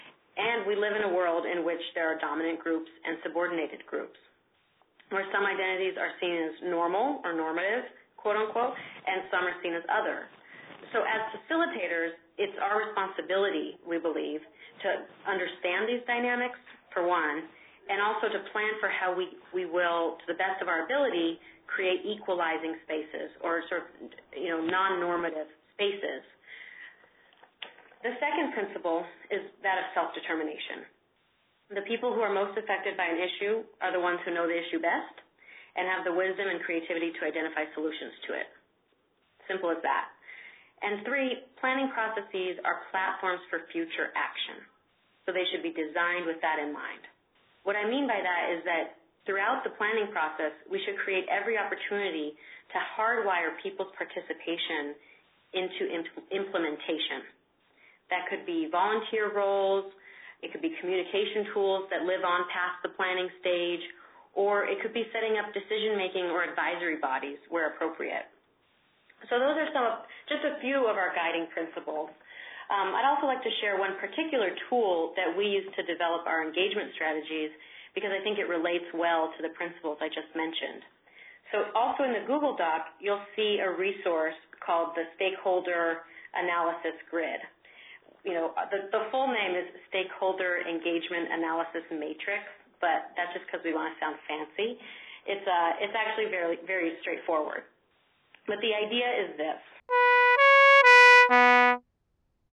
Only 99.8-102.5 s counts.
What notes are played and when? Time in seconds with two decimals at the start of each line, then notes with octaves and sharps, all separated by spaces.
99.91 B4
100.37 C#5
100.84 B4
101.30 B3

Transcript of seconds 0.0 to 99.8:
And we live in a world in which there are dominant groups and subordinated groups, where some identities are seen as normal or normative, quote unquote, and some are seen as other. So as facilitators, it's our responsibility, we believe, to understand these dynamics, for one, and also to plan for how we, we will, to the best of our ability, create equalizing spaces or sort of, you know, non-normative spaces. The second principle is that of self-determination. The people who are most affected by an issue are the ones who know the issue best and have the wisdom and creativity to identify solutions to it. Simple as that. And three, planning processes are platforms for future action. So they should be designed with that in mind. What I mean by that is that throughout the planning process, we should create every opportunity to hardwire people's participation into imp- implementation. That could be volunteer roles, it could be communication tools that live on past the planning stage, or it could be setting up decision making or advisory bodies where appropriate. So those are some of, just a few of our guiding principles. Um, I'd also like to share one particular tool that we use to develop our engagement strategies because I think it relates well to the principles I just mentioned. So also in the Google Doc, you'll see a resource called the Stakeholder Analysis Grid. You know, the, the full name is Stakeholder Engagement Analysis Matrix, but that's just because we want to sound fancy. It's, uh, it's actually very, very straightforward. But the idea is this.